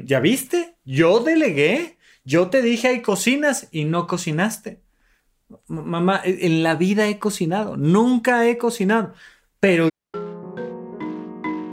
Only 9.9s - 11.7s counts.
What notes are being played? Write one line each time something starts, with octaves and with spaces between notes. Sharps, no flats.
F3 G#3 G#4
F#3
G#3
F#3 A#3 B4
G#3
F#3 A#3 D#4
F#3 A#3 D#4